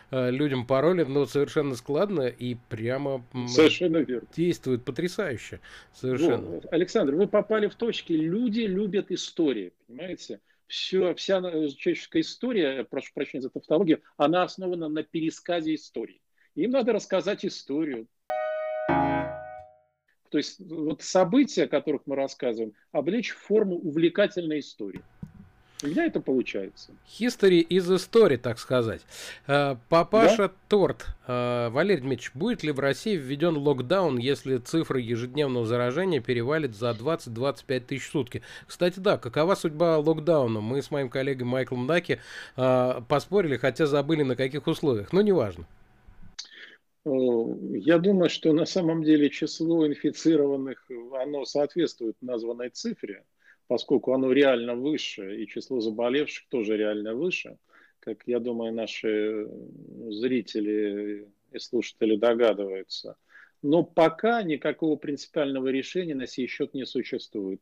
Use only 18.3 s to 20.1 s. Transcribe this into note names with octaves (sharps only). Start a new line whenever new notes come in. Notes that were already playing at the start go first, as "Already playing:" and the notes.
Already playing: D#5 F#5
E2 C#3 E3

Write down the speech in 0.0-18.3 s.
людям пароли, но совершенно складно и прямо Совершенно верно. действует потрясающе. Совершенно. Ну, Александр, вы попали в точки. Люди любят истории, понимаете? Все, вся человеческая история, прошу прощения за тавтологию, она основана на пересказе истории. Им надо рассказать историю.